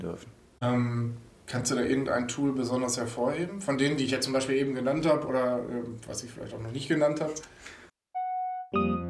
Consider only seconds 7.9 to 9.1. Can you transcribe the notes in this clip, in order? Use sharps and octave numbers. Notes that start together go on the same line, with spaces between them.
F#5
F2 G3 A#3 D#6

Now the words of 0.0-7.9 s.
dürfen. Ähm, Kannst du da irgendein Tool besonders hervorheben? Von denen, die ich jetzt zum Beispiel eben genannt habe oder äh, was ich vielleicht auch noch nicht genannt habe?